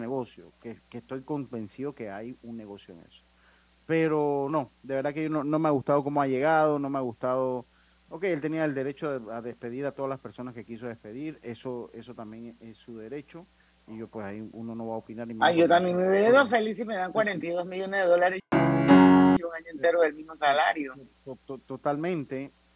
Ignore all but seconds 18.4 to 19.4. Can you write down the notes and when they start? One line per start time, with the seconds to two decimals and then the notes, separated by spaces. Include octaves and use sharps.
18.52 C#2 C#3 E3 C#4
18.88 F#2 C#3 F#3 C#4